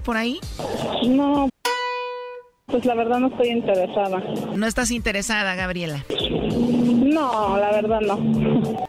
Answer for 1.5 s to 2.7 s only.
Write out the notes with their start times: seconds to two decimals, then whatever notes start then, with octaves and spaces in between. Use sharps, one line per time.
1.65 B4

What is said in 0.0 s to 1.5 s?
por ahí? No,